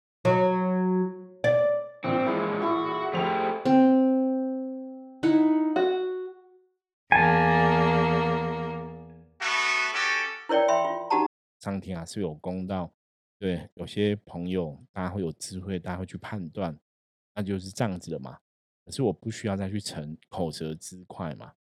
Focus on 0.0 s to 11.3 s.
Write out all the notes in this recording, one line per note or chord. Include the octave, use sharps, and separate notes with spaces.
F#3
D5
A1 G2 A#2 C4
F3 G#3 E4 F4 A4
E4 F#4 G#4 A4
F2 A3 G4 C5 F7
C4
D#4 E4 F#5
F#4
E2 A#3 G#5 A5
A3 B3 F#4
C#4 F#4 G4 A4
E4 A#4 C#5 D5 G5
E5 G5 B5 C6
F4
D#4 F#4 G4 F#5 A5 A#5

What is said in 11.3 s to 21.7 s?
上天啊是有公道，对，有些朋友大家会有智慧，大家会去判断，那就是这样子的嘛。可是我不需要再去逞口舌之快嘛，